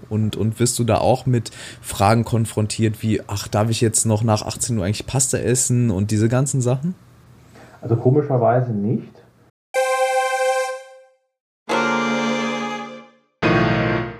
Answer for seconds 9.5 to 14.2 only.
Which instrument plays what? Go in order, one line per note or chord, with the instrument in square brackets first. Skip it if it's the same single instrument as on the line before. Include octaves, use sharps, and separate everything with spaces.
[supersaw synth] C5 G5
[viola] D3 A#3 [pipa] F3 F#3 A#4 [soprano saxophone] G#4 [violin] C5 D5
[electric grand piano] B1 A2 D#3 F3 D#7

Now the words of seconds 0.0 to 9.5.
Und, und wirst du da auch mit Fragen konfrontiert wie, ach, darf ich jetzt noch nach 18 Uhr eigentlich Pasta essen und diese ganzen Sachen? Also komischerweise nicht.